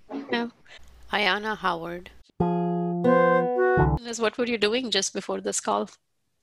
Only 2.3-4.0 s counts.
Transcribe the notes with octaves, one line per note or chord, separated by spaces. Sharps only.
F3 G#4
B3 C5
F#4
C2 D3 E3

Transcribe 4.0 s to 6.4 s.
What were you doing just before this call?